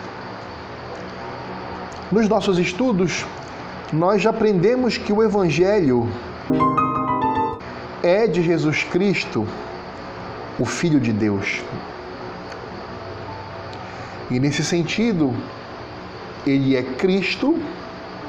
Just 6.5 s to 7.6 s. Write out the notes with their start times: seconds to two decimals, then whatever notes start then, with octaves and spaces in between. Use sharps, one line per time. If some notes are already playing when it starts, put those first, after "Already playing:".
Already playing: C2 C3 D#3
6.60 C6
6.77 D#6
6.95 D#6
7.08 B5
7.22 A5
7.35 A5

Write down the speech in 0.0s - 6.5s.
Nos nossos estudos, nós já aprendemos que o Evangelho